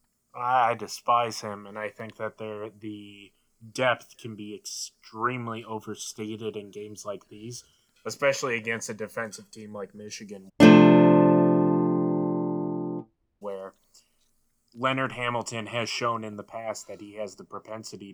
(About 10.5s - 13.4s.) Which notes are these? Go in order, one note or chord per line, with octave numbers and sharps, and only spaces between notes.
C3 F3 A3 D4